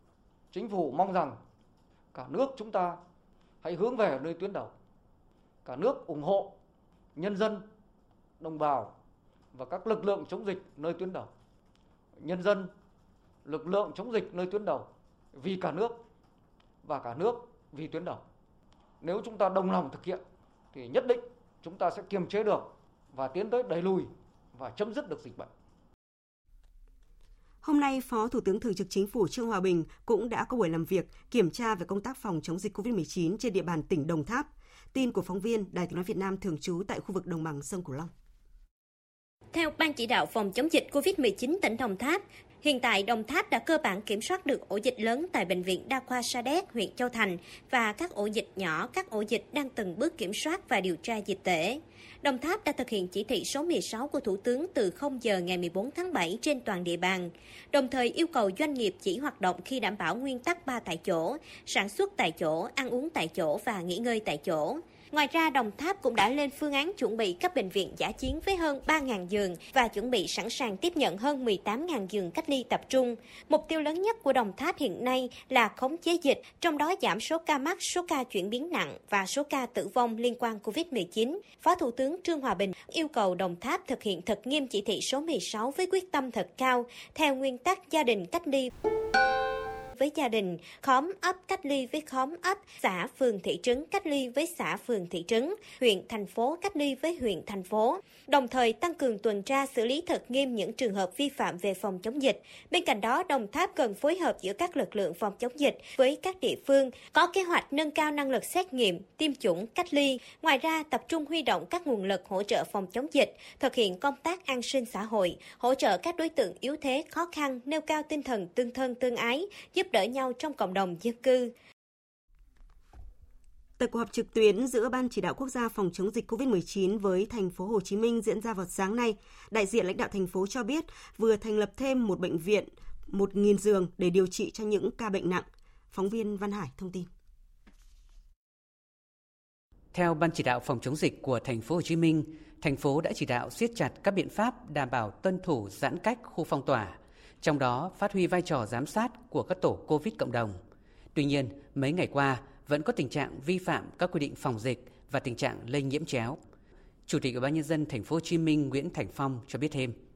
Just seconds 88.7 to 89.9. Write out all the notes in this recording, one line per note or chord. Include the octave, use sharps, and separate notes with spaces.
A4
C5 G5 F#6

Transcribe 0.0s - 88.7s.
Chính phủ mong rằng cả nước chúng ta hãy hướng về nơi tuyến đầu. Cả nước ủng hộ nhân dân, đồng bào và các lực lượng chống dịch nơi tuyến đầu. Nhân dân, lực lượng chống dịch nơi tuyến đầu vì cả nước và cả nước vì tuyến đầu. Nếu chúng ta đồng lòng thực hiện thì nhất định chúng ta sẽ kiềm chế được và tiến tới đẩy lùi và chấm dứt được dịch bệnh. Hôm nay, Phó Thủ tướng Thường trực Chính phủ Trương Hòa Bình cũng đã có buổi làm việc kiểm tra về công tác phòng chống dịch COVID-19 trên địa bàn tỉnh Đồng Tháp. Tin của phóng viên Đài tiếng nói Việt Nam thường trú tại khu vực đồng bằng sông Cửu Long. Theo Ban chỉ đạo phòng chống dịch COVID-19 tỉnh Đồng Tháp, Hiện tại, Đồng Tháp đã cơ bản kiểm soát được ổ dịch lớn tại Bệnh viện Đa khoa Sa Đéc, huyện Châu Thành và các ổ dịch nhỏ, các ổ dịch đang từng bước kiểm soát và điều tra dịch tễ. Đồng Tháp đã thực hiện chỉ thị số 16 của Thủ tướng từ 0 giờ ngày 14 tháng 7 trên toàn địa bàn, đồng thời yêu cầu doanh nghiệp chỉ hoạt động khi đảm bảo nguyên tắc 3 tại chỗ, sản xuất tại chỗ, ăn uống tại chỗ và nghỉ ngơi tại chỗ. Ngoài ra, Đồng Tháp cũng đã lên phương án chuẩn bị các bệnh viện giả chiến với hơn 3.000 giường và chuẩn bị sẵn sàng tiếp nhận hơn 18.000 giường cách ly tập trung. Mục tiêu lớn nhất của Đồng Tháp hiện nay là khống chế dịch, trong đó giảm số ca mắc, số ca chuyển biến nặng và số ca tử vong liên quan COVID-19. Phó Thủ tướng Trương Hòa Bình yêu cầu Đồng Tháp thực hiện thật nghiêm chỉ thị số 16 với quyết tâm thật cao, theo nguyên tắc gia đình cách ly